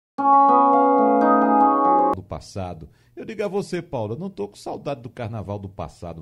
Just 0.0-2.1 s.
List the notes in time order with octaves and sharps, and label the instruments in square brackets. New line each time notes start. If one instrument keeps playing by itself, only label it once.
[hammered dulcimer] C#4
B5
B3
F5
A3
D#4
G#4
C#4
F#3
C5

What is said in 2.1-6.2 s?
do passado. Eu digo a você, Paulo, eu não estou com saudade do carnaval do passado,